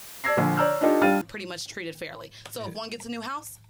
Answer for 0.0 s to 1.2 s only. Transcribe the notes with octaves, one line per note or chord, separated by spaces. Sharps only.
D5 A5 E6 G#6 A#6 C7
A#1 D3
C#5 D5 A#5 E6 F6 G6
D4 D#4 F4 G4 A4
G3 D4 F5 F6 A6 D#7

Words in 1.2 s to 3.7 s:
pretty much treated fairly. So if one gets a new house.